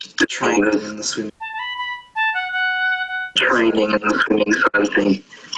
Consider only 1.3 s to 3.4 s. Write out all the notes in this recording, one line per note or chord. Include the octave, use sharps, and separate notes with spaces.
A5
A5
B5
B5
A5
F#5
F#5
F#5